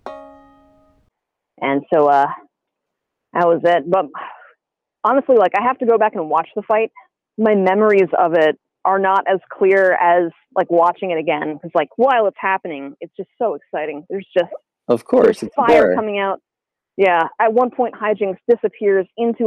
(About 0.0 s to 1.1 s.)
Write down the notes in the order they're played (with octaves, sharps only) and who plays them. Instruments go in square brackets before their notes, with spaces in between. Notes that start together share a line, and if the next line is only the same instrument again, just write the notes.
[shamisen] C#4 [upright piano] D#5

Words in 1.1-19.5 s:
and so uh, that was it. But honestly, like I have to go back and watch the fight. My memories of it are not as clear as like watching it again because like while it's happening, it's just so exciting. There's just Of course, there's fire there. coming out. Yeah, at one point, HiJinx disappears into